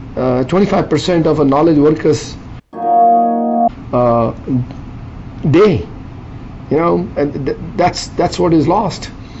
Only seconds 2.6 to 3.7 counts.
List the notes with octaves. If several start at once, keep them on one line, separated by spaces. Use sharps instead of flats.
A#2 F#3 D#4 C#5
A#4
C#5
D#5
F#5
A#2 A#3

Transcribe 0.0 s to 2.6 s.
25% uh, of a knowledge worker's